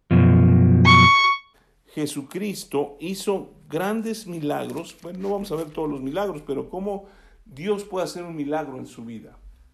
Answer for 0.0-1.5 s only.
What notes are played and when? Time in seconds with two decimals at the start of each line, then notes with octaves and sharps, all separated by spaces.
0.11 F#2 B2 F3
0.86 C#6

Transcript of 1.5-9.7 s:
Jesucristo hizo grandes milagros. Bueno, no vamos a ver todos los milagros, pero cómo Dios puede hacer un milagro en su vida.